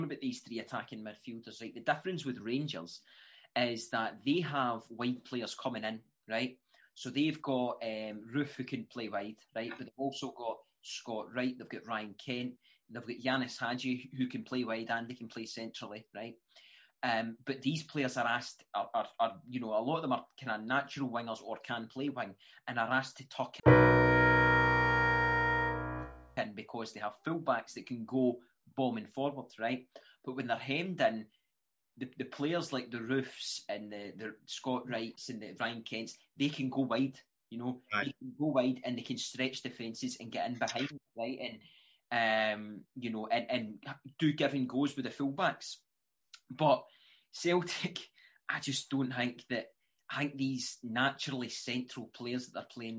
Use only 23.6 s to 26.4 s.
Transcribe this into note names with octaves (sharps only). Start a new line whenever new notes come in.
B1 A#4 B4